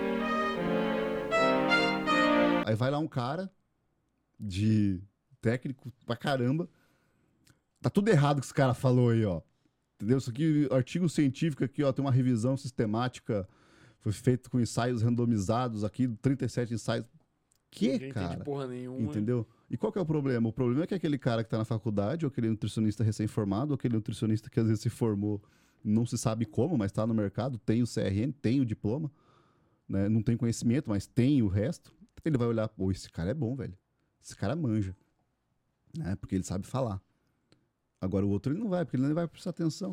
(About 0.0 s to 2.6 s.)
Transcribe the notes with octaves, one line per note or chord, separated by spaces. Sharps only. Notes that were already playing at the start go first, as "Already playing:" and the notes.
Already playing: G3 A#3 C#4
D#5
D3 F3 A3 C#4
D#3 G3 C4 E5
F5
F3 A#3 D4 D#5